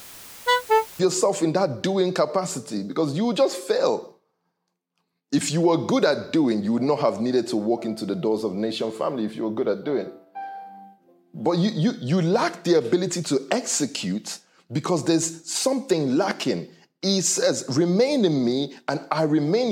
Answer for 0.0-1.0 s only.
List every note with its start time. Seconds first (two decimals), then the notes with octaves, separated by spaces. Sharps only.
0.47 B4
0.71 A4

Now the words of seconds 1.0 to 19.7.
yourself in that doing capacity because you will just fail. If you were good at doing, you would not have needed to walk into the doors of Nation Family if you were good at doing. But you, you, you lack the ability to execute because there's something lacking. He says, Remain in me and I remain